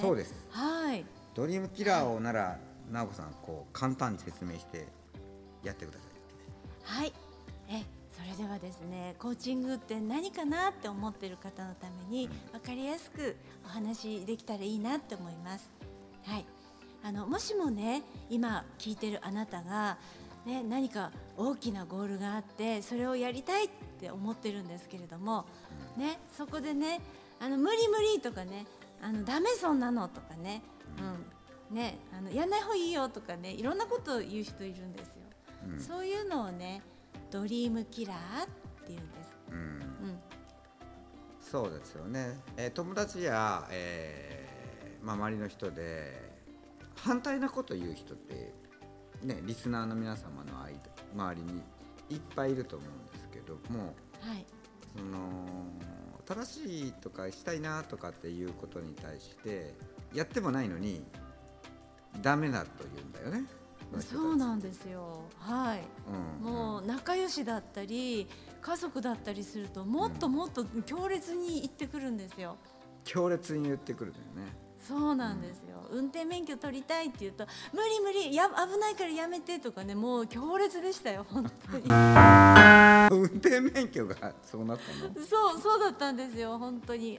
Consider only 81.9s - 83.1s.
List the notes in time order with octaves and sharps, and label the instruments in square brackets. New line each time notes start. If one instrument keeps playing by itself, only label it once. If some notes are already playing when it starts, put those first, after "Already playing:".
Already playing: [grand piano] A#2
G2
G#3 F#6 G#6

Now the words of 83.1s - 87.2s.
運転免許がそうなったの？そうそうだったんですよ本当に。